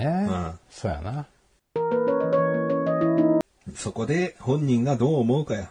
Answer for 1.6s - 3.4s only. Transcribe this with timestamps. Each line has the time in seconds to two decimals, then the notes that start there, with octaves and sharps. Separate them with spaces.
1.76 E3 A#4
1.91 A#3 B4
2.07 C#4 C#5
2.20 E3 D#5
2.33 C#5
2.38 E3
2.54 A#3
2.70 C#4 C#5
2.86 E3 D#5
3.01 E3 E4
3.17 A#3 D#4